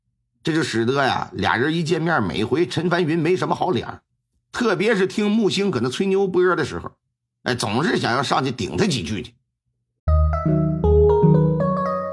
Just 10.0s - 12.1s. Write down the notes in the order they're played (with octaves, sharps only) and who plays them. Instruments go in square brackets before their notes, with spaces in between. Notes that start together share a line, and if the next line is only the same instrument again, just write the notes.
[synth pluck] D#2 D#5
E5
D#3 F#3
D#2 G#4
A#4
D#3 F#3
B4
F#2 C#5
C#5
D#5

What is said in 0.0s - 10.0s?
这就使得呀俩人一见面，每回陈凡云没什么好脸特别是听木星搁那吹牛波的时候，哎，总是想要上去顶他几句去。